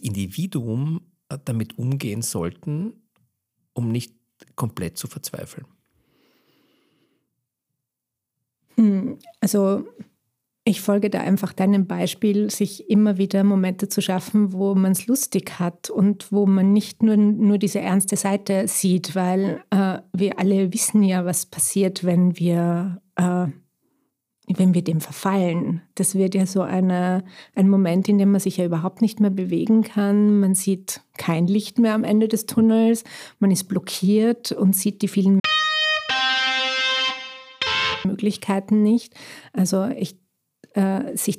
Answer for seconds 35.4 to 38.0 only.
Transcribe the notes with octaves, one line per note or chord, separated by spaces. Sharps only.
D#5
C5 G5
A4 C5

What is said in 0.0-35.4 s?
Individuum äh, damit umgehen sollten, um nicht komplett zu verzweifeln? Hm, also ich folge da einfach deinem Beispiel, sich immer wieder Momente zu schaffen, wo man es lustig hat und wo man nicht nur, nur diese ernste Seite sieht, weil äh, wir alle wissen ja, was passiert, wenn wir, äh, wenn wir dem verfallen. Das wird ja so eine, ein Moment, in dem man sich ja überhaupt nicht mehr bewegen kann. Man sieht kein Licht mehr am Ende des Tunnels, man ist blockiert und sieht die vielen